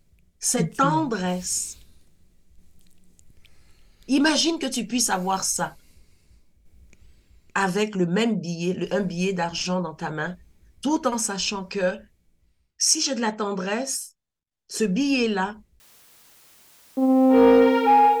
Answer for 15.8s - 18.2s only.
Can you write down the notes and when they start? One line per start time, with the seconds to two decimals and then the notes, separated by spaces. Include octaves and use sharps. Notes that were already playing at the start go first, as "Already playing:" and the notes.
16.98 C4
17.32 A#4
17.87 G#5